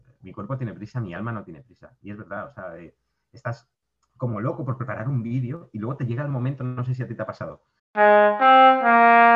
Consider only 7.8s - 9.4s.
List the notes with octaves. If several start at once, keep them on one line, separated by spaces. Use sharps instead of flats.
G#3
C4
A#3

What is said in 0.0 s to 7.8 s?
mi cuerpo tiene prisa, mi alma no tiene prisa. Y es verdad, o sea, estás como loco por preparar un vídeo y luego te llega el momento, no sé si a ti te ha pasado,